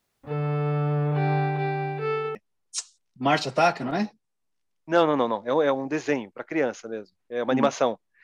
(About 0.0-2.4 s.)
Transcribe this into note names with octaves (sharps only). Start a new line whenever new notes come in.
D3 A4
G4
G4
A4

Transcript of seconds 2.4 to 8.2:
é... Marte Ataca, não é? Não, não, não, não. É um, é um desenho para criança mesmo. É uma hum. animação.